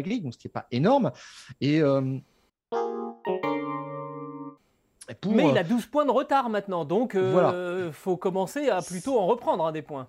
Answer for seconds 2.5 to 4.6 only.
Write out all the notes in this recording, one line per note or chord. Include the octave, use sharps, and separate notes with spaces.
A#3 F4 G4 G#4
F#3 G#3 A#5
D3 C#4 A#4 A#5 C6 D6